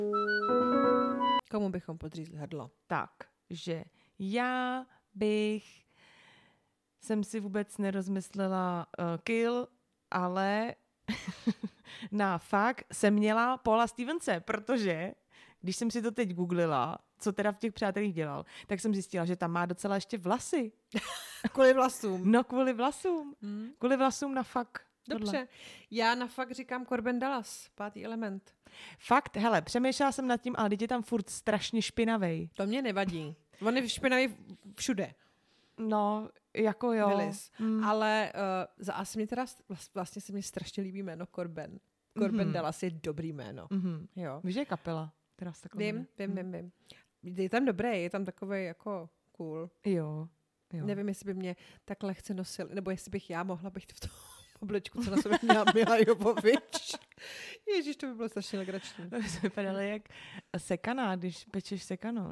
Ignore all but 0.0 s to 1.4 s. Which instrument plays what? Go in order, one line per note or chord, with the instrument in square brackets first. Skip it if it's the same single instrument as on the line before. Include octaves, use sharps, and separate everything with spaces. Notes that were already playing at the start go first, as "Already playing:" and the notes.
Already playing: [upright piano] G#3 G#4
[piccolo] E6
F#6
E6
[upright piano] B3 B4
B3 B4
C#4 C#5
B3 B4
[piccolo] B5